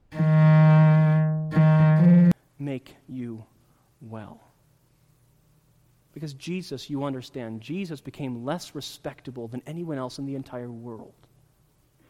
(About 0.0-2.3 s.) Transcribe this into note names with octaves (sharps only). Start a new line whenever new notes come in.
D#3
D#3
F3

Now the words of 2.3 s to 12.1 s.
make you well. Because Jesus, you understand, Jesus became less respectable than anyone else in the entire world.